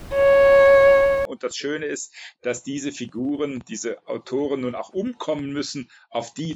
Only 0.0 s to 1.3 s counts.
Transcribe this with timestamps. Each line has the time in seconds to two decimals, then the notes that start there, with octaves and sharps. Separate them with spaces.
0.14 C#5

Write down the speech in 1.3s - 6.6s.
Und das Schöne ist, dass diese Figuren, diese Autoren nun auch umkommen müssen auf die